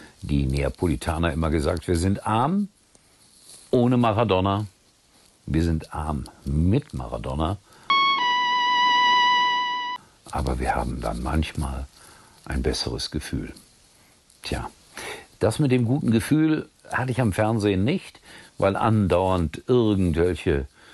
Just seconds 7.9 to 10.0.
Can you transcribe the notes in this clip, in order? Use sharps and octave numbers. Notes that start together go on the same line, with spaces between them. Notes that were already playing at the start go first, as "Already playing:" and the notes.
Already playing: C#6
B5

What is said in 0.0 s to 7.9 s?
die Neapolitaner immer gesagt, wir sind arm ohne Maradona, wir sind arm mit Maradona,